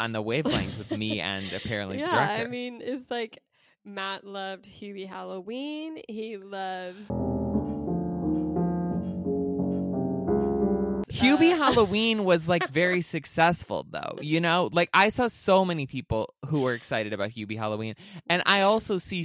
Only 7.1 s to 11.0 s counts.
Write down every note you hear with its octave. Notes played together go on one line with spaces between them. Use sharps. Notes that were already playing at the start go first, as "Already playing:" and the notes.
Already playing: E1
C3
D2
F3
D#2
F3
F#1
C#3
F#1
C3
C#2
G3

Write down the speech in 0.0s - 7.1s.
on the wavelength with me and apparently yeah. I mean, it's like Matt loved Hubie Halloween. He loves